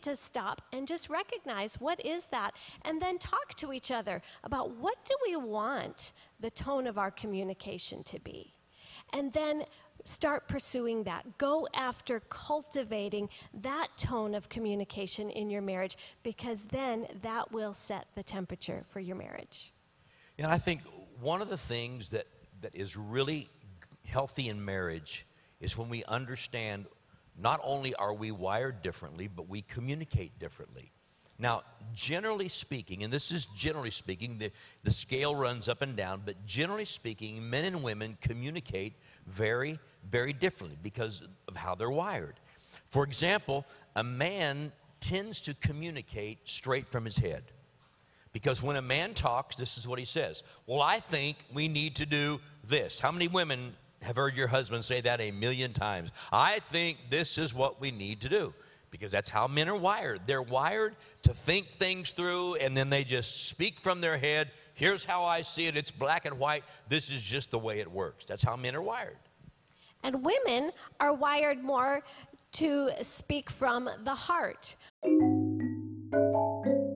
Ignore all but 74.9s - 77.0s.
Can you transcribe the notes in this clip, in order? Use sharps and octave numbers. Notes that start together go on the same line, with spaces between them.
D#4 F4 F#4 C5 D#5
G#2 C4 F#5
B3
G#2 C#4 G#4 D5 E5 F#6
D#5 E5 G#5 A5
G#3 B3 C#4 C5 C#5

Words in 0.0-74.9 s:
to stop and just recognize what is that and then talk to each other about what do we want the tone of our communication to be. And then start pursuing that. Go after cultivating that tone of communication in your marriage because then that will set the temperature for your marriage. And i think one of the things that that is really healthy in marriage is when we understand not only are we wired differently, but we communicate differently. Now, generally speaking, and this is generally speaking, the, the scale runs up and down, but generally speaking, men and women communicate very, very differently because of how they're wired. For example, a man tends to communicate straight from his head. Because when a man talks, this is what he says Well, I think we need to do this. How many women have heard your husband say that a million times. I think this is what we need to do because that's how men are wired. They're wired to think things through and then they just speak from their head. Here's how I see it. It's black and white. This is just the way it works. That's how men are wired. And women are wired more to speak from the heart.